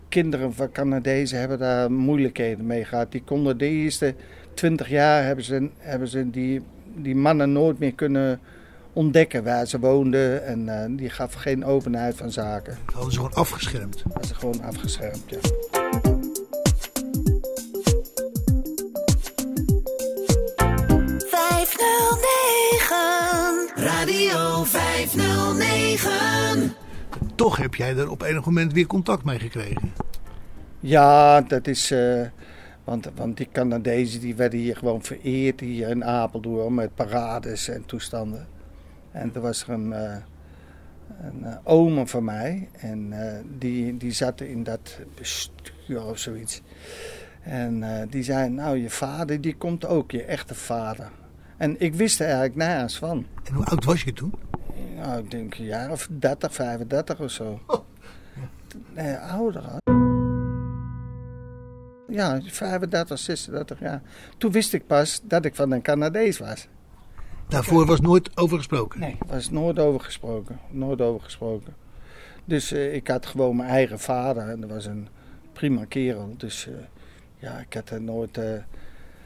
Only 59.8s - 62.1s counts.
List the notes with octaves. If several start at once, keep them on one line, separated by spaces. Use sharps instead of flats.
B1 F2 G#2 B3